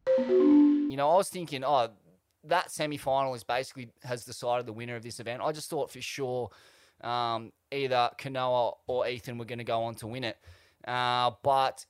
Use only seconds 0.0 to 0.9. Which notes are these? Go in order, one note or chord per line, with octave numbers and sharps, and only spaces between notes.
C5
B3
F#4
D4
D4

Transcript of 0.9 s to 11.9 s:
you know, I was thinking, oh, that semi final is basically has decided the winner of this event. I just thought for sure um, either Kanoa or Ethan were going to go on to win it. Uh, but